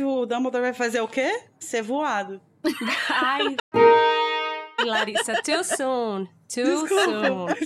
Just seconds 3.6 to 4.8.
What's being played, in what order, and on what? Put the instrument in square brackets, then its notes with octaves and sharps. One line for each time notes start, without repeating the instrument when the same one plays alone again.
[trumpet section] D#4 [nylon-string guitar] G#4 A#4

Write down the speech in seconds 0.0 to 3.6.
o Dumbledore vai fazer o quê? Ser voado. Ai,